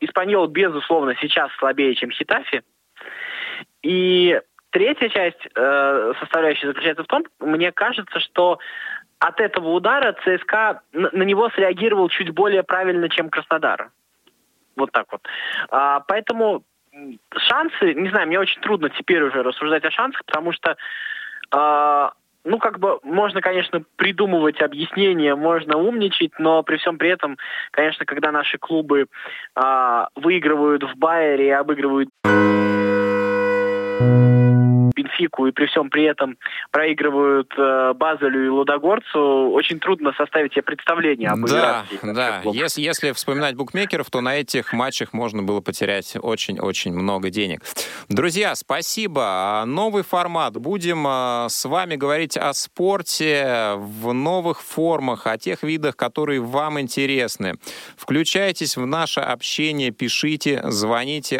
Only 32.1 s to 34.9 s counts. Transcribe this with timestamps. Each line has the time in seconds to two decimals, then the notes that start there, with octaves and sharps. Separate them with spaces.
32.24 G#2 B4 F#6
34.00 B2